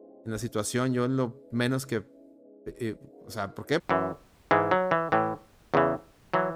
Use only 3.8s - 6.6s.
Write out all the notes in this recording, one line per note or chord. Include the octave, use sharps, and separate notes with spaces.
F#2 E3
G#2 E3 G#3
F#3
E3
A2 E3
E2 C#3 E3
E3 F#3